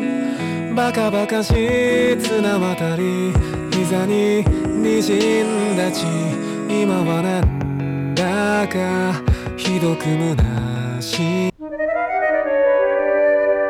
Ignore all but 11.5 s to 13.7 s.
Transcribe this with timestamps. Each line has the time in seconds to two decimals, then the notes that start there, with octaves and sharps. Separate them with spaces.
11.59 D#4
11.70 D5
11.76 D#4 D#5
11.86 E5
11.93 B4 F5
12.06 G4 F#5
12.19 D#5
12.28 D#4 D5
12.44 D4 C#5
12.62 B4
12.78 G4
12.95 D4 D5
13.12 D4
13.29 B4
13.46 G4 D5